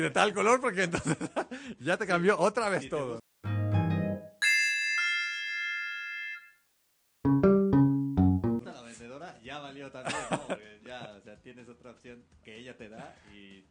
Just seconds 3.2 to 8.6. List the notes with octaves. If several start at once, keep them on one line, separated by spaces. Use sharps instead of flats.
G#2 A#3 D#4
G2 E3 G#5
C4 G#4 D#5
G#6 A6 C7 E7
F6
C#3
G3
C#3
F#2
A#2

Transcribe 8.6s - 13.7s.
Si te gusta la vendedora, ya valió también, ¿no? Porque ya, o sea, tienes otra opción que ella te da y